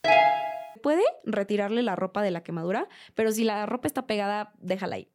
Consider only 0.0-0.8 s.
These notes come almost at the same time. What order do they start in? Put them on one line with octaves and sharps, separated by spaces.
E5 G#5 F5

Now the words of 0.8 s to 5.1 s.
puede, retirarle la ropa de la quemadura, pero si la ropa está pegada, déjala ahí,